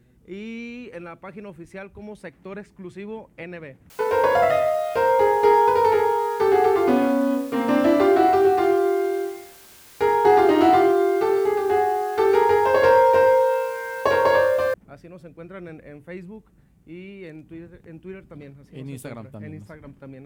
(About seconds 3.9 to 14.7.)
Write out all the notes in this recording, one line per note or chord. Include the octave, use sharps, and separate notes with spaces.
A4 B4
A#4 C5
B4 C#5
F5
E5
D#5 F5
A#4 C5
G#4 A#4
G#4 A#4
B4
A#4
A4
G#4 A#4
G4 A4
F#4 G#4
G4 A4
F4 G4
B3 C#4
A#3 C4
C4 D4
D4 E4
F4 G4
E4 F#4
G4
F#4
F4 G4
G#4 A#4
F#4 G#4
F4 G4
D#4 F4
E4 F#4
F4 G4
G4 A4
G#4
G4
F#4 G#4
G4 A4
G#4 A#4
G#4 A#4
C5
C#5
A#4 C5
A#4 C5
C#5
A#4 C5
C#5
C5 D5
C5 D5